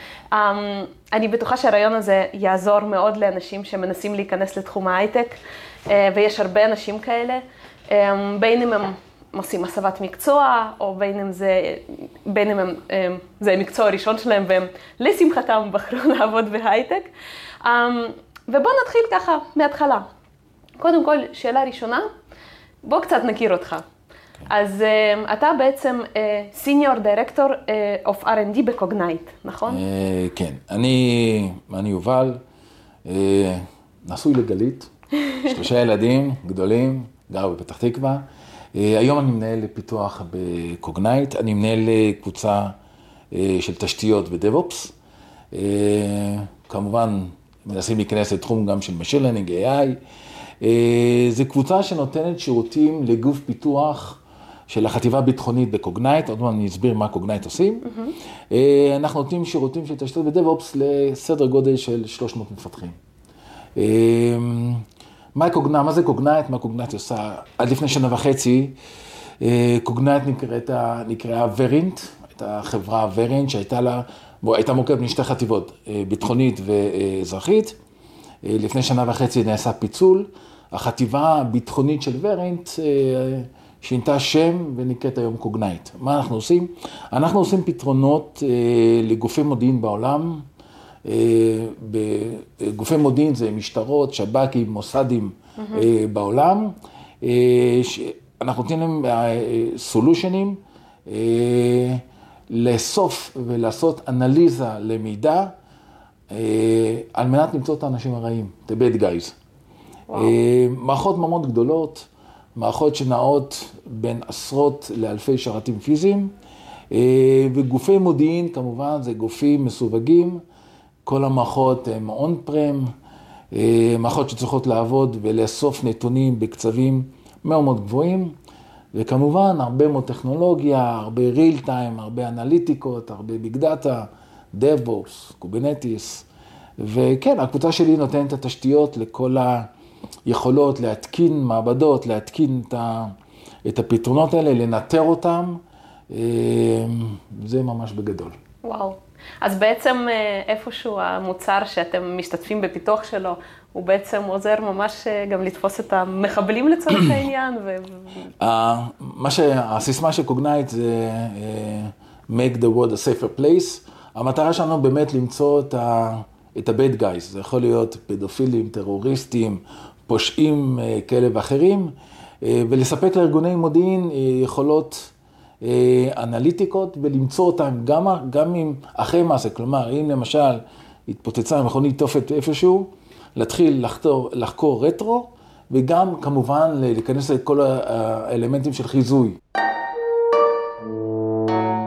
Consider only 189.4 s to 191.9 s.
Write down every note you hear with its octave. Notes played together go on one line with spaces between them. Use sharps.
G5 A#5
A#4
D5
A2
F#3